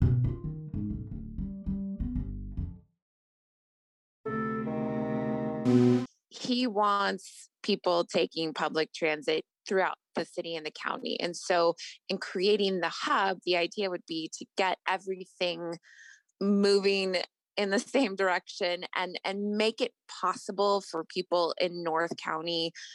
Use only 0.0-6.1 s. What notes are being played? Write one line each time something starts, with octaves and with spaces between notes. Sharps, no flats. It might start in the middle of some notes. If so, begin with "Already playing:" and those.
B2
F4
D#3
G#2
B1
D1
G3
G3
B3
G1
F2
D2 C3 A4
D#3
B2 B3 C4